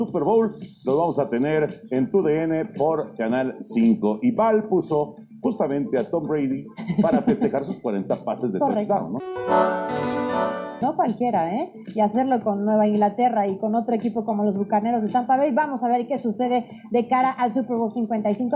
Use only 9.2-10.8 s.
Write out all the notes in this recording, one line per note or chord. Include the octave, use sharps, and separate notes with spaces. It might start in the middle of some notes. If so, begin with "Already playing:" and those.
Already playing: F#4
B4
F#3 A3 D4 A4
D3 B3
D4
B3
D4
B3
F#3 A3 D4 D5